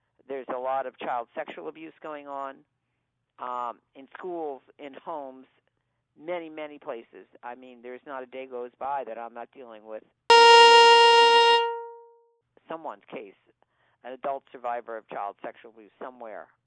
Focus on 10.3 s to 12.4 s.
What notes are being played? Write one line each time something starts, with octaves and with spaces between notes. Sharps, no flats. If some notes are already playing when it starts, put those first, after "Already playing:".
Already playing: A#4